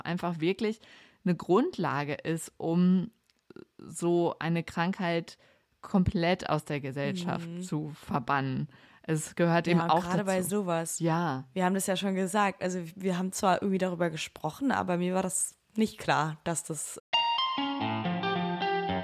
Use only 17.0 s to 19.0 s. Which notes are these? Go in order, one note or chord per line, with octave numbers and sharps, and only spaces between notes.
A#5
C6
C#4
A2
F3
G4
F3
G4
F#2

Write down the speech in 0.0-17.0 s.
einfach wirklich eine Grundlage ist, um so eine Krankheit komplett aus der Gesellschaft mhm. zu verbannen. Es gehört ja, eben auch gerade dazu. bei sowas. Ja. Wir haben das ja schon gesagt. Also wir haben zwar irgendwie darüber gesprochen, aber mir war das nicht klar, dass das